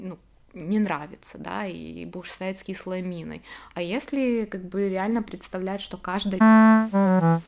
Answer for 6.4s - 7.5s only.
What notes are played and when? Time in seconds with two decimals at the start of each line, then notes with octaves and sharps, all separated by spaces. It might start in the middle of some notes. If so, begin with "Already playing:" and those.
Already playing: A3
6.92 G3
7.07 F#3
7.21 E3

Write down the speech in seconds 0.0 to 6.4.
ну, не нравится, да, и будешь стоять с кислой миной. А если как бы реально представлять, что каждая